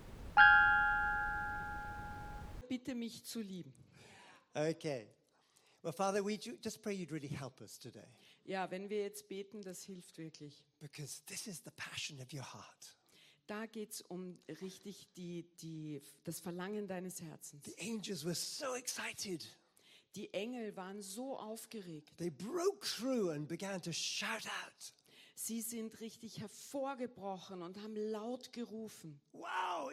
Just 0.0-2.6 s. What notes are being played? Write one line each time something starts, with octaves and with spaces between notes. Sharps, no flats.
G#5 F6 G6 G#6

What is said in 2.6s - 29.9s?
bitte mich zu lieben. okay. Well, Father, we ju- just pray you'd really help us today Ja, wenn wir jetzt beten, das hilft wirklich. because this is the passion of your heart. Da geht es um richtig die, die, das Verlangen deines Herzens. The angels were so excited. Die Engel waren so aufgeregt. They broke through and began to shout out, Sie sind richtig hervorgebrochen und haben laut gerufen. Wow,